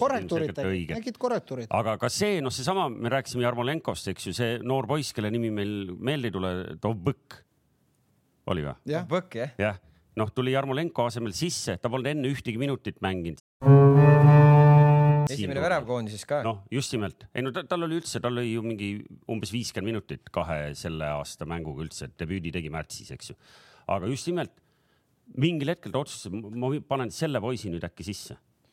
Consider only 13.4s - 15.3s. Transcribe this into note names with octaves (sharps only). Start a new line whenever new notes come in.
C#3
D3
D3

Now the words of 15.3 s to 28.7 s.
esimene värav koondises ka. noh, just nimelt, ei no ta, tal oli üldse, tal oli ju mingi umbes viiskümmend minutit kahe selle aasta mänguga üldse, et debüüdi tegi märtsis, eks ju. aga just nimelt mingil hetkel ta otsustas, ma panen selle poisi nüüd äkki sisse